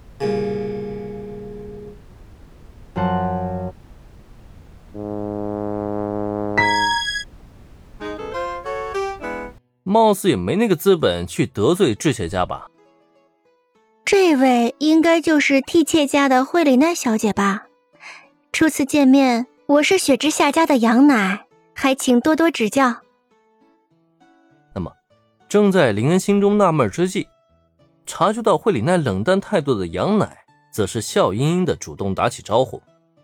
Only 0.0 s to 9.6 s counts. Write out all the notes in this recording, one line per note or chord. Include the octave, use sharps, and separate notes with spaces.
C2 A#2 C#3
F#2 F3 C5 F#5 A5
G#2
A#5 G#6 B6
G#3 D#4
F#2 B2 G#4 A4
F4 C5
F#4 A4 C#5
G4
G#3 B3 D4 E4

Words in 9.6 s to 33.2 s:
貌似也没那个资本去得罪智谢家吧？这位应该就是替妾家的惠里奈小姐吧？初次见面，我是雪之下家的杨奶，还请多多指教。那么，正在林恩心中纳闷之际，察觉到惠里奈冷淡态度的杨奶，则是笑盈盈的主动打起招呼。